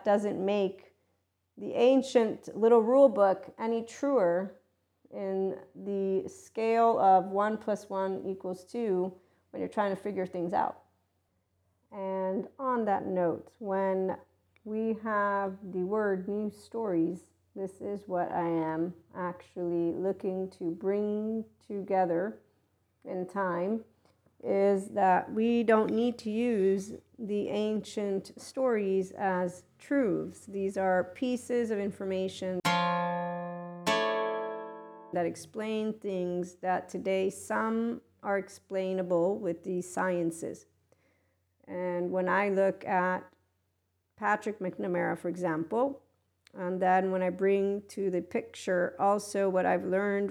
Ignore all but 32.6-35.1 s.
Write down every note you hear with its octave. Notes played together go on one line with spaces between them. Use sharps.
F3 F4 C#5 C6
A3 E4 C#5 D5